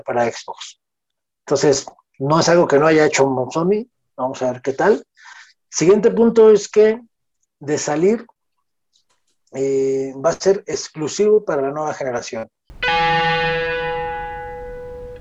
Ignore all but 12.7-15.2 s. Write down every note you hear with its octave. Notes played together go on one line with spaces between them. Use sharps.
B4 G#5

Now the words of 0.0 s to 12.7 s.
para Xbox. Entonces, no es algo que no haya hecho Sony, vamos a ver qué tal. Siguiente punto es que de salir eh, va a ser exclusivo para la nueva generación,